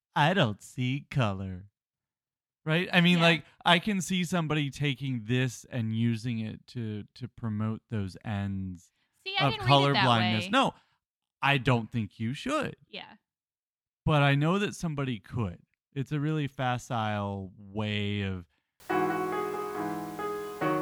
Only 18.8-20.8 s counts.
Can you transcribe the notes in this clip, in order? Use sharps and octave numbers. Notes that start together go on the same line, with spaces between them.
G#2 E3 F#4
F#4
G#4
G#4
G#2 E3
G#4
D#3 F#3 F#4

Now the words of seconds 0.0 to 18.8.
I don't see color. Right? I mean, yeah. like I can see somebody taking this and using it to to promote those ends see, of color blindness. No, I don't think you should. Yeah. But I know that somebody could it's a really facile way of